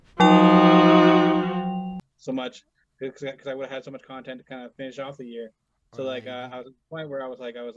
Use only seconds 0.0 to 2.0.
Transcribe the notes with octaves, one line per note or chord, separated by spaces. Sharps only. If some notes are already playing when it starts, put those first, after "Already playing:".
F3 F#3 D#4 F#4 G5 F7